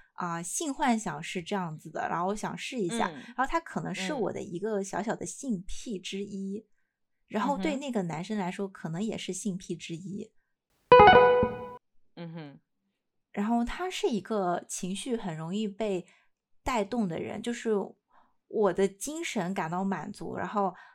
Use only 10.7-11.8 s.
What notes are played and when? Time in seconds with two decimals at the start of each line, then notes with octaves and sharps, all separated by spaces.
10.92 B4
10.99 G#4
11.07 F#5
11.15 B4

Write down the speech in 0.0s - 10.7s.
啊，性幻想是这样子的，然后我想试一下，然后他可能是我的一个小小的性癖之一，然后对那个男生来说可能也是性癖之一，